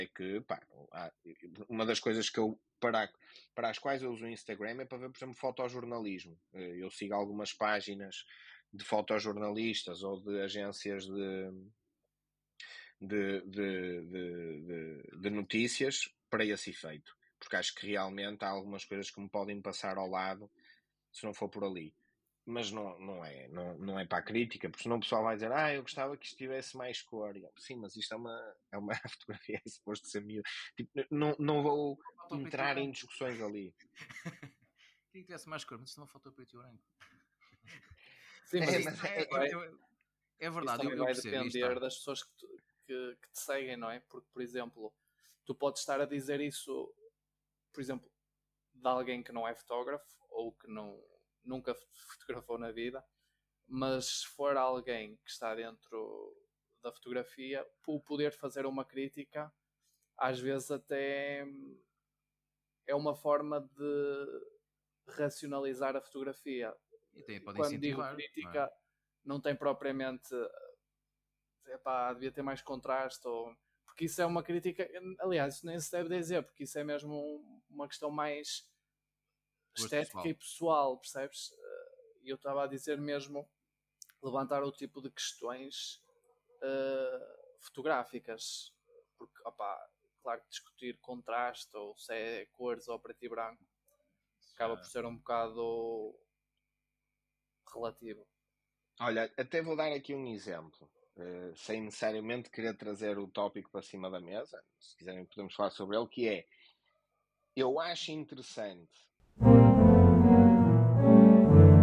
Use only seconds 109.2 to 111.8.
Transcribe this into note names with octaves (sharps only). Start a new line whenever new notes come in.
C2 A#2 G3 A#3 C4
F#1 F2 F3 A3 B3
G2 F#3 A#3
A#2 E3
G3 A3 C#4
F#2 D3 E3 A3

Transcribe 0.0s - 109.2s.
que, pá, uma das coisas que eu para, para as quais eu uso o Instagram é para ver, por exemplo, fotojornalismo. Eh, eu sigo algumas páginas de fotojornalistas ou de agências de, de, de, de, de notícias para esse efeito. Porque acho que realmente há algumas coisas que me podem passar ao lado se não for por ali mas não, não, é, não, não é para a crítica, porque senão o pessoal vai dizer, ah, eu gostava que estivesse mais cor. Eu, Sim, mas isto é uma, é uma fotografia, é suposto ser mil. Tipo, não, não vou entrar em discussões ali. Queria que tivesse mais cor, mas isto é uma foto preto e branco. Sim, mas, é, mas é, é, é, verdade, eu, vai depender das pessoas que, tu, que, que te seguem, não é? Porque, por exemplo, tu podes estar a dizer isso, por exemplo, de alguém que não é fotógrafo ou que não nunca fotografou na vida, mas se for alguém que está dentro da fotografia, o poder fazer uma crítica, às vezes até é uma forma de racionalizar a fotografia. E tem, pode Quando digo crítica, não, é? não tem propriamente epá, devia ter mais contraste ou porque isso é uma crítica, aliás, isso nem se deve dizer, porque isso é mesmo uma questão mais estética pessoal. e pessoal, percebes? E eu estava a dizer mesmo levantar o tipo de questões uh, fotográficas, porque, opá, claro que discutir contraste ou se é cores ou preto e branco acaba por ser um bocado relativo. Olha, até vou dar aqui um exemplo, uh, sem necessariamente querer trazer o tópico para cima da mesa, se quiserem podemos falar sobre ele, que é eu acho interessante